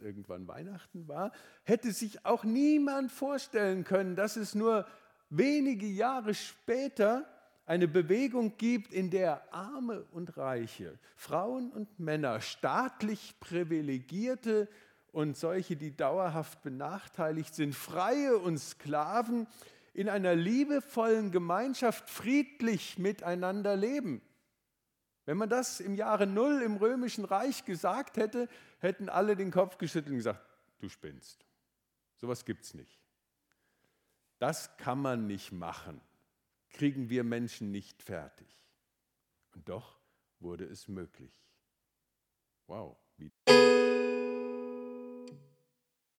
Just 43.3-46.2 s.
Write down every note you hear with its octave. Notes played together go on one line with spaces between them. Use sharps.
B3 G#4 A4 B4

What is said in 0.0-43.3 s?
irgendwann Weihnachten war, hätte sich auch niemand vorstellen können, dass es nur wenige Jahre später eine Bewegung gibt, in der Arme und Reiche, Frauen und Männer, staatlich Privilegierte und solche, die dauerhaft benachteiligt sind, Freie und Sklaven in einer liebevollen Gemeinschaft friedlich miteinander leben. Wenn man das im Jahre Null im Römischen Reich gesagt hätte, hätten alle den Kopf geschüttelt und gesagt, du spinnst. Sowas gibt es nicht. Das kann man nicht machen. kriegen wir Menschen nicht fertig. Und doch wurde es möglich. Wow, wie